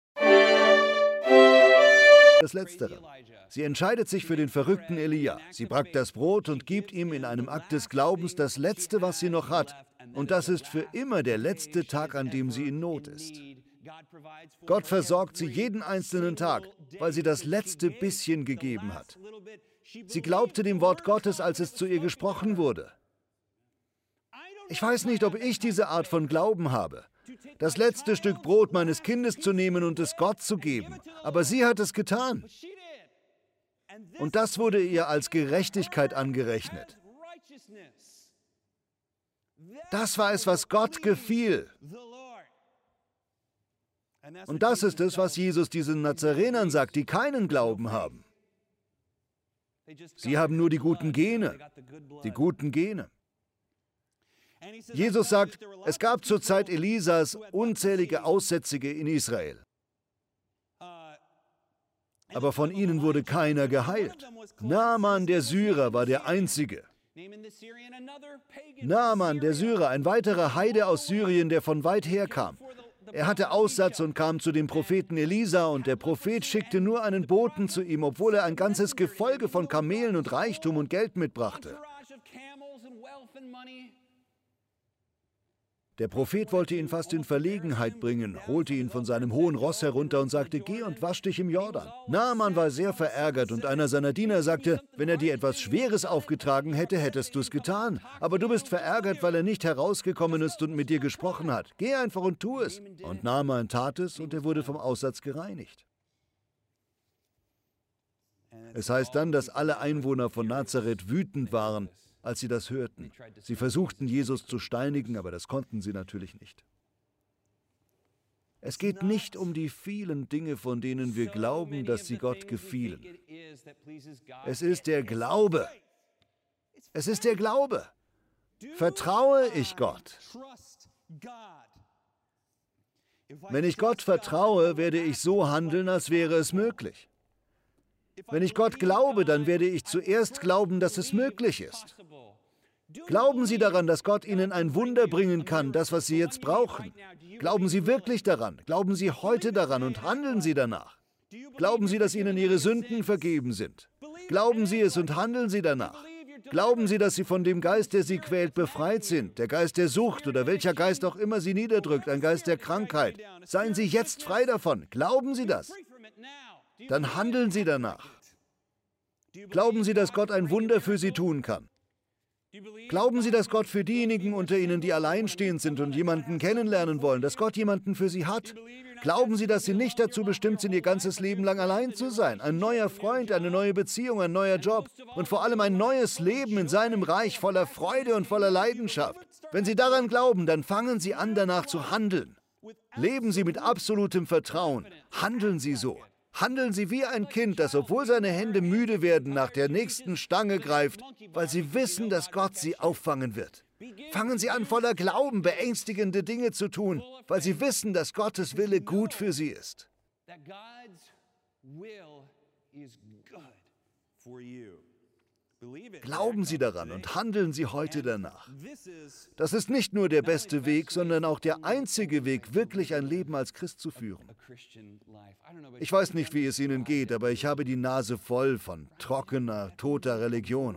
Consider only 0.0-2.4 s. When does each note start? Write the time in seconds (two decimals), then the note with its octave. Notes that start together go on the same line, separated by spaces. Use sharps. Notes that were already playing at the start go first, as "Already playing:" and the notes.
0.22 A3 D4 G4 D5
1.26 C4 G4 E5
1.79 D5